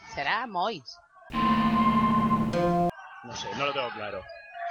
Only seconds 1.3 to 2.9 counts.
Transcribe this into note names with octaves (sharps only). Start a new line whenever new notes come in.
D#2 A2 C6
F3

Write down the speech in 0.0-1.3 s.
Será Mois.